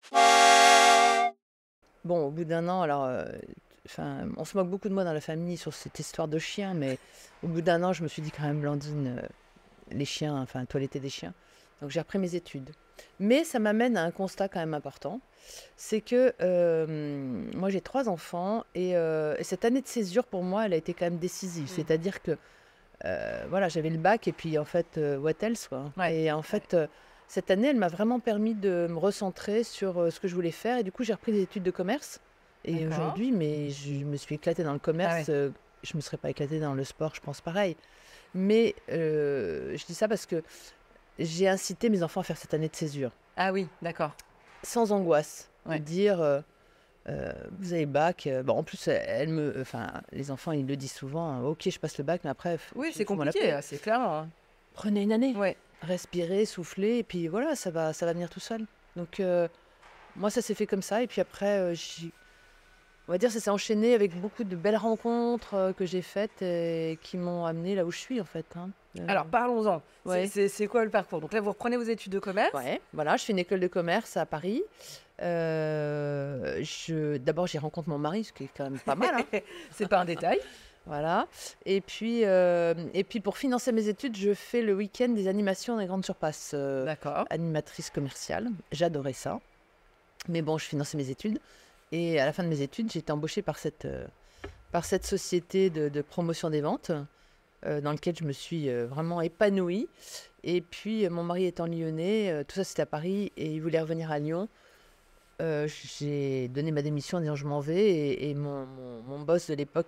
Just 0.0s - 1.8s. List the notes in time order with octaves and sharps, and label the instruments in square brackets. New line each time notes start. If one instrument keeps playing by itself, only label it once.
[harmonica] A#3 C#4 G4 [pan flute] F5